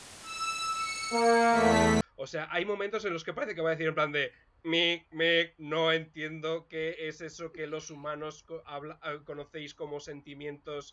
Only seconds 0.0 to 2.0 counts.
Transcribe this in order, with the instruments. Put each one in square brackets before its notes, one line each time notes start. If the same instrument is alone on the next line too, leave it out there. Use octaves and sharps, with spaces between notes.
[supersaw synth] E6
C#7
[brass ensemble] A#3
[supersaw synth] E2 A3 B6